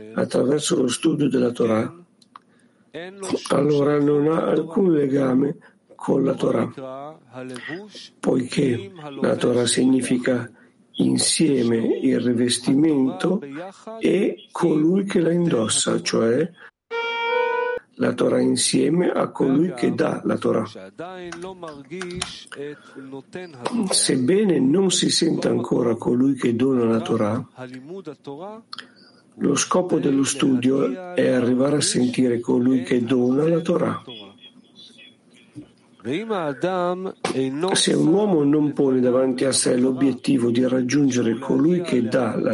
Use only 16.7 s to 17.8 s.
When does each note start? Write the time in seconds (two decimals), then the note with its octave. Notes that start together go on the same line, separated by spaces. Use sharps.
16.91 A#4
17.29 B4